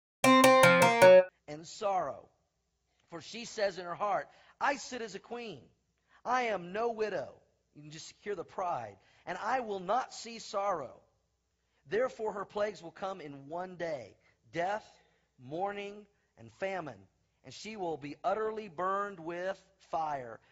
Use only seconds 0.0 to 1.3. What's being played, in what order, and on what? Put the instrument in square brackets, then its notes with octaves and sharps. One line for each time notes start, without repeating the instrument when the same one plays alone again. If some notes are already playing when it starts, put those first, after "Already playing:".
[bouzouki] C4
C4
F3
A#3
F#3